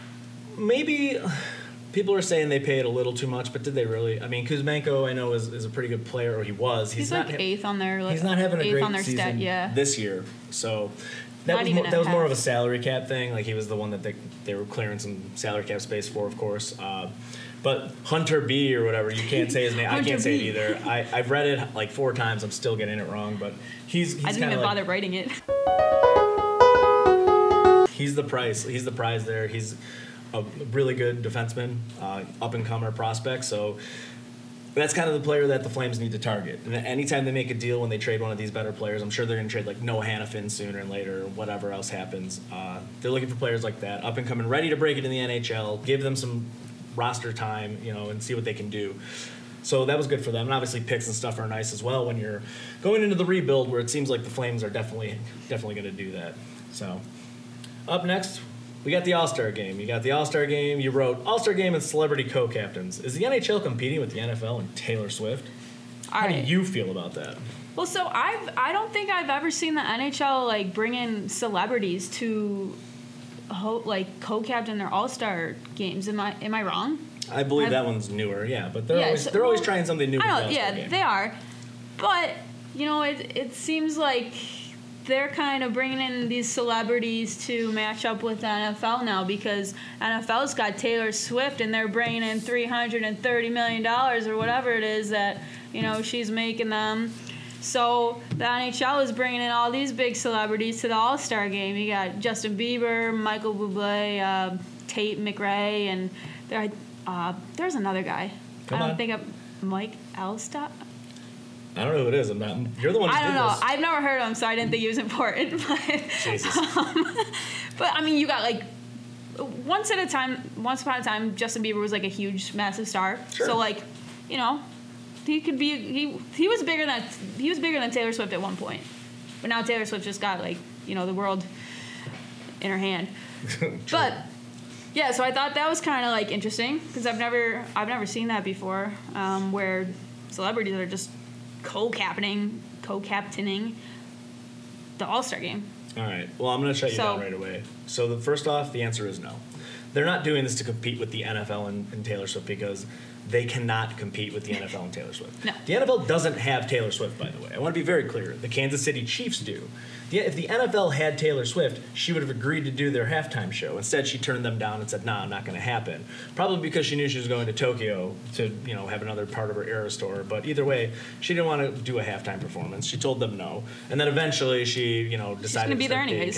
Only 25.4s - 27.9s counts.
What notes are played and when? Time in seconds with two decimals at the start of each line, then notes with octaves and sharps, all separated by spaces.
25.49 C#5
25.67 F#5
25.79 D#5
25.92 C#5
26.03 B4
26.16 G#4
26.38 G#4
26.60 B4
26.75 B4
26.83 G#4
27.06 F#4
27.27 G#4
27.51 G#4
27.65 F#4